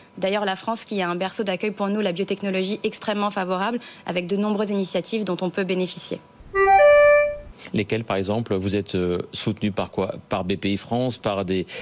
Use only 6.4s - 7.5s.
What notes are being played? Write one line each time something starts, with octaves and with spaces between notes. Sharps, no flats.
G4
G5
D5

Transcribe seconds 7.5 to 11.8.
Lesquels, par exemple, vous êtes euh, soutenu par quoi? Par BPI France, par des,